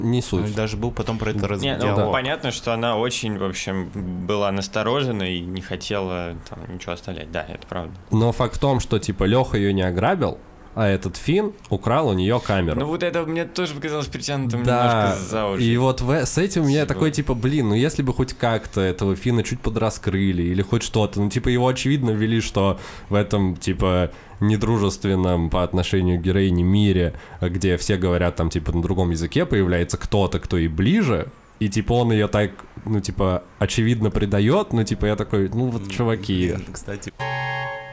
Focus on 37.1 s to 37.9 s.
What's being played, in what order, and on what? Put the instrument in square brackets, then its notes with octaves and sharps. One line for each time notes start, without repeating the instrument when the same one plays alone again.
[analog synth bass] C3 [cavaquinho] A4 G5 [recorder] C#5 [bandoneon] G#5 A#5 C6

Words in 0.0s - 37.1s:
не суть. Ну, даже был потом про это разговор. Ну, да. понятно, что она очень, в общем, была насторожена и не хотела там ничего оставлять. Да, это правда. Но факт в том, что, типа, Леха ее не ограбил, а этот Фин украл у нее камеру. Ну вот это мне тоже показалось притянутым да. немножко за уши. И вот в, с этим у меня такой, типа, блин, ну если бы хоть как-то этого Фина чуть подраскрыли или хоть что-то, ну типа его очевидно ввели, что в этом, типа, недружественном по отношению к героине мире, где все говорят там, типа, на другом языке, появляется кто-то, кто и ближе, и типа он ее так, ну типа, очевидно предает, но типа я такой, ну вот чуваки. Кстати,